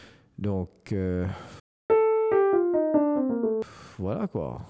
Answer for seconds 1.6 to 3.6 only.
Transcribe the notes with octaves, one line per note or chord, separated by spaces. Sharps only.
A4
G4
F4
D#4
D4
C4
A#3
A3